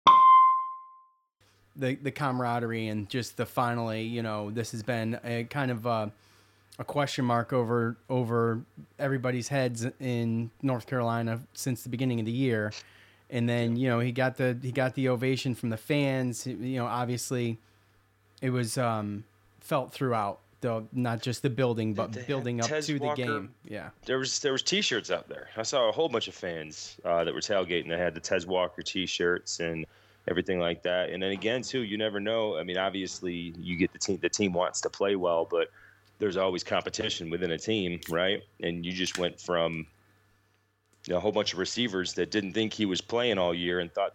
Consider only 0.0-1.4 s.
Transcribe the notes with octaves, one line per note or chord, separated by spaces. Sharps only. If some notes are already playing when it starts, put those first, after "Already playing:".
C6